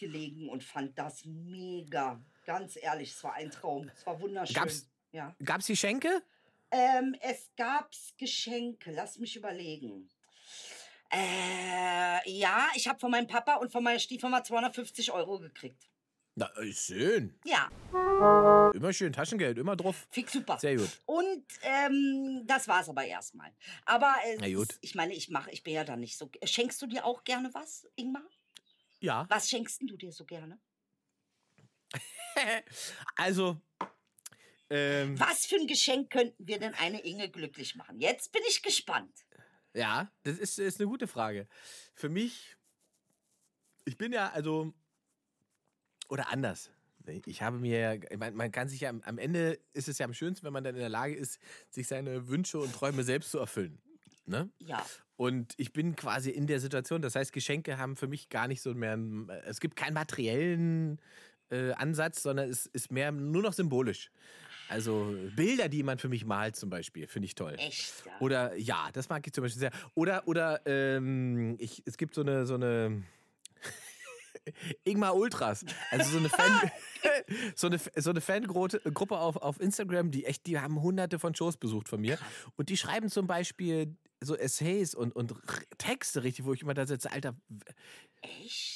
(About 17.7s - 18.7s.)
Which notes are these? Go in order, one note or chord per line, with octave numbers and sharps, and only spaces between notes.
F#4
G4
D#3 G#3 G#4
D#3
G#3 G#4